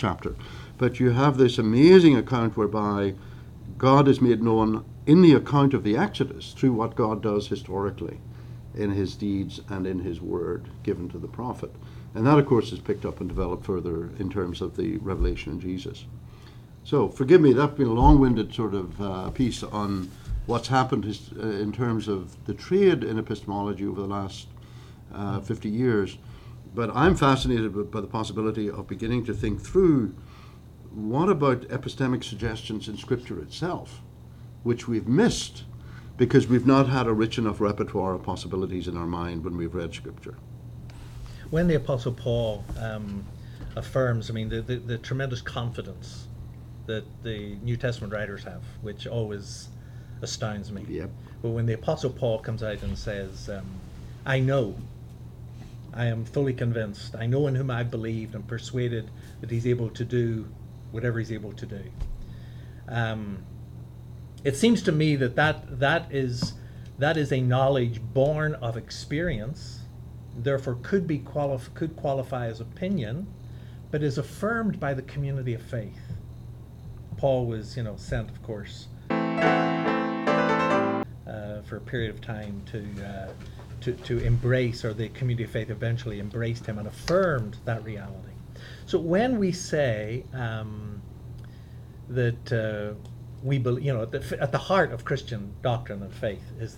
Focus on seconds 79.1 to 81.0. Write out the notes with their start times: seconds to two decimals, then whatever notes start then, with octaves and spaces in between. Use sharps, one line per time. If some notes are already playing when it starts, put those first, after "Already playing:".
Already playing: E3 A3 C4
79.38 E5
79.41 E3 A3 C4 F#5
79.84 E3 A3 C4
80.27 E3 A3 C4 D5
80.38 B4
80.49 A4
80.59 C5
80.69 A2 G3 C4 D5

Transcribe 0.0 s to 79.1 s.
chapter. But you have this amazing account whereby God is made known in the account of the Exodus through what God does historically in his deeds and in his word given to the prophet. And that, of course, is picked up and developed further in terms of the revelation in Jesus. So, forgive me, that's been a long winded sort of uh, piece on what's happened is, uh, in terms of the trade in epistemology over the last uh, 50 years. But I'm fascinated by the possibility of beginning to think through what about epistemic suggestions in Scripture itself, which we've missed because we've not had a rich enough repertoire of possibilities in our mind when we've read Scripture? When the Apostle Paul um, affirms, I mean, the, the, the tremendous confidence that the New Testament writers have, which always astounds me. Yep. But when the Apostle Paul comes out and says, um, I know, I am fully convinced, I know in whom I believed and persuaded that he's able to do whatever he's able to do. Um, it seems to me that that, that, is, that is a knowledge born of experience, therefore could, be qualif- could qualify as opinion, but is affirmed by the community of faith. Paul was, you know, sent, of course,